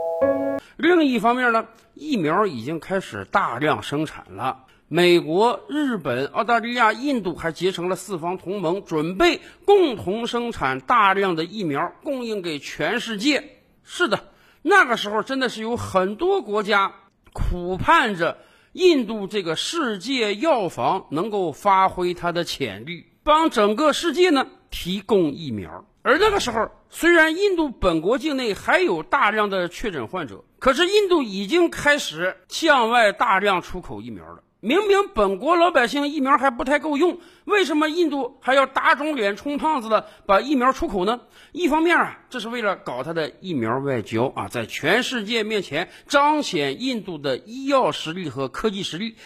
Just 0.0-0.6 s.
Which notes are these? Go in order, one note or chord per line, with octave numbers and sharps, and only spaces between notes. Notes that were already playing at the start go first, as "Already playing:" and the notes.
Already playing: B4 E5 G#5
C#4